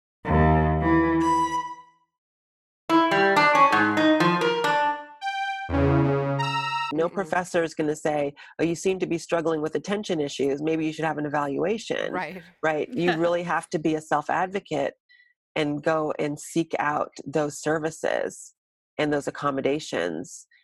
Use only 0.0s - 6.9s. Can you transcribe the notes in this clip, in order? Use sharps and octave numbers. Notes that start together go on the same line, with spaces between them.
D#2
E3
B5
E4
G3
D4
C#4
G#2
D#4
F3
A#4
D4
G5
E2 C#3
C#3
A#5 E6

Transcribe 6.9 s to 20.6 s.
No Mm-mm. professor is going to say, Oh, you seem to be struggling with attention issues. Maybe you should have an evaluation. Right. Right. You really have to be a self advocate and go and seek out those services and those accommodations.